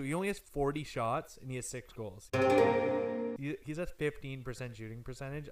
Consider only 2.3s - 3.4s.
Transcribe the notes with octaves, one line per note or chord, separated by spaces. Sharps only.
C3
C4
D4
A#3